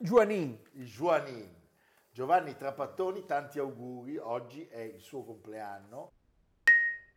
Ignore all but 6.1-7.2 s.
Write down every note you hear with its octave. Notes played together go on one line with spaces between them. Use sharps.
A#6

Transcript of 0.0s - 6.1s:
Il Juanin. Giovanni Trapattoni, tanti auguri, oggi è il suo compleanno.